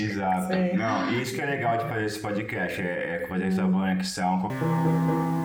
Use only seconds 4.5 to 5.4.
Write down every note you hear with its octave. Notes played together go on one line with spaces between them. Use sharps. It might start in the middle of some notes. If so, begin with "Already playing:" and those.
Already playing: C3 D5
E3
E3
E3